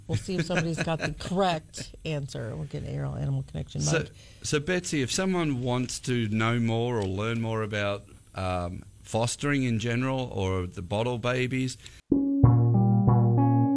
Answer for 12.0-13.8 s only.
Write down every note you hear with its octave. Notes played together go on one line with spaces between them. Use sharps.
C#4
A#2
G3
A#2
C#4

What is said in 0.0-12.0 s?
We'll see if somebody's got the correct answer. We'll get ARL Animal Connection So, so Betsy, if someone wants to know more or learn more about um, fostering in general or the bottle babies,